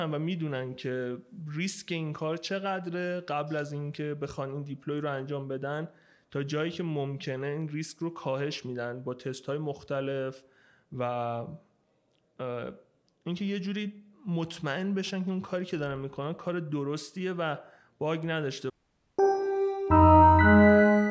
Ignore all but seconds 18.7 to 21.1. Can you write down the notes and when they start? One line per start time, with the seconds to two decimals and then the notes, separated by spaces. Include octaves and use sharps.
19.19 G4 G5
19.90 F2 D#4 B5 E6
20.39 G#3 F#6 B6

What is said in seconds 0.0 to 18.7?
هم و می‌دونن که ریسک این کار چقدره. قبل از اینکه بخوان این دیپلوی رو انجام بدن تا جایی که ممکنه این ریسک رو کاهش میدن با تست های مختلف و اینکه یه جوری مطمئن بشن که اون کاری که دارن می‌کنن کار درستیه و باگ نداشته